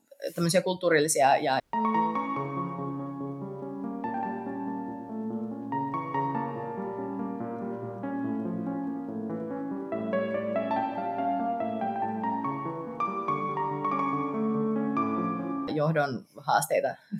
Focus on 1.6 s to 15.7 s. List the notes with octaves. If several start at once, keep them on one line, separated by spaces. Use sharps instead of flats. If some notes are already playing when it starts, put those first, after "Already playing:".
A3 A#5
C#6
E3 A#5
C#4 C#6
C#3 C#6
F3
C#3
C#4
C#3
G3
C#4
A#3
A#2 A5
G5
G3 A5
C#4
A#3
A#2
A3
A#2
C#4
C#3 A#5
E3 C#6
C#3 A#5
A#3 A5
A#2
G3
C#4
A#3
A#2
G3
A#2
C#4
A2
F3
C#4
A#3
A2
E3
C#4
G3
A2 E5
G3 C#5
A2 D5
C#4 E5
A5
A#2 G5
G3 F5
C#4 F5
A#3 F5
A2 E5
G3 G5
G5
A2 A5
C#4 A#5
C#3 C#6
E3
A#3
D6
G3
D3 C#6
G3
A#5
D3
C#6
C#4 D6
C#6
D3
A3
D3
C#4
A2 D6
F3
C#4